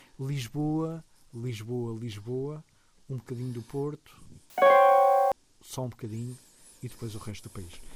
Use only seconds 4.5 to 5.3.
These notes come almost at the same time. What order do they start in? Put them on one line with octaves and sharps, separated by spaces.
F#5 C#5 G5 C5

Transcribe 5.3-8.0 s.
só um bocadinho, e depois o resto do país.